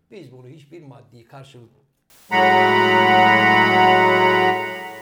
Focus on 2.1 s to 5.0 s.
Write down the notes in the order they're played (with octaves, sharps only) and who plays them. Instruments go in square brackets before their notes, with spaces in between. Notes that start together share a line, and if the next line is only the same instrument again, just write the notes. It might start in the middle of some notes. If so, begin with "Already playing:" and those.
[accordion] A2 F#3 G#3 F#5 A#5 B5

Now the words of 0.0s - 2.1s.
Biz bunu hiçbir maddi karşılık